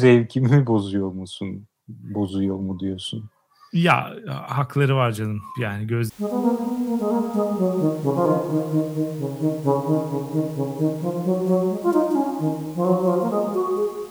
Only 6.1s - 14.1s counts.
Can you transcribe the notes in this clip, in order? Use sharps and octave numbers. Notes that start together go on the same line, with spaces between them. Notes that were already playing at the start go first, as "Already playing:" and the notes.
G#3
B3
A#3
B3
A#3
G#3
A#3
G#3
F#3
D#3
C#3
F3
D#3
D#3
D#3
D#3
C#3
D#3
C#3
D#3
C#3
D#3
C#3
D#3
F3
F#3
F#3
G#3
F4
D#4
D#4
C#4
D#3
F3
F#3
F#3
F3
A#3
G#3
F#4
G#4